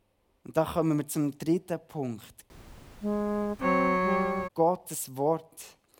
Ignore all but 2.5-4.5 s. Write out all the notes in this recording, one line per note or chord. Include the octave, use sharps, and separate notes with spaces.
G#3
F#3 C4 C#5
G3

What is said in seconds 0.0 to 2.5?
Und da kommen wir zum dritten Punkt.